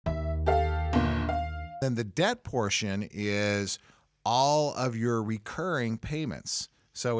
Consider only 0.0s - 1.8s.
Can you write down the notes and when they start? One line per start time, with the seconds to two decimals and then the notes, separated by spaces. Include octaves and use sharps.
0.06 D#2 E5
0.46 G4 A4 F5
0.93 G1 A#2
1.29 F5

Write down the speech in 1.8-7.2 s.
then the debt portion is all of your recurring payments. So